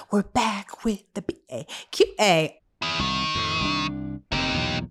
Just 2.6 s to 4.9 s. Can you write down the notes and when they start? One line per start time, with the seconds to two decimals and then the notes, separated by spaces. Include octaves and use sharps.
2.82 E4 G#4
2.99 C2 D#3
3.35 F2 A2
3.61 C2 D4
4.32 F1 F#2 C4 D#4 G4
4.54 B1 E2 A#2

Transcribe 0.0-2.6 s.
We're back with the B A Q A.